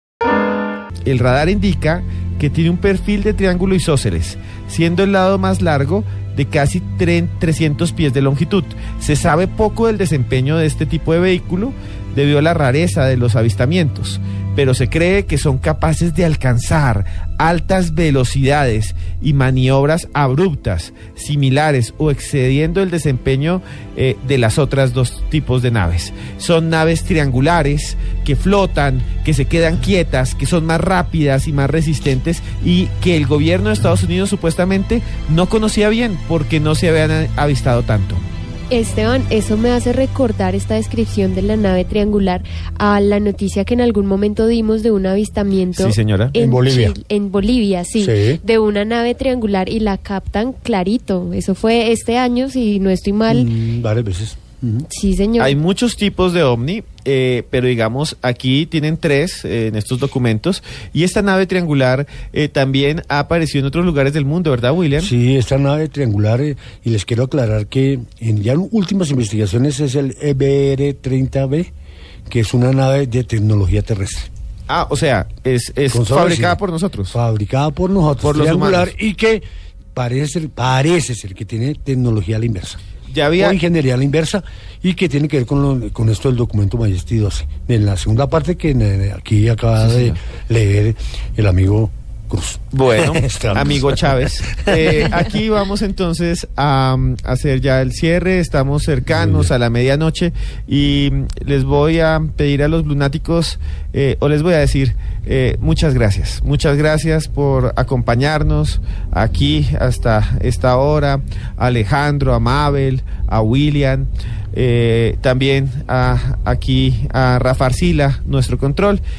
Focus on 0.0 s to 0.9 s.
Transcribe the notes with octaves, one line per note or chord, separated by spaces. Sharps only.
G#3 B3 D4 A#4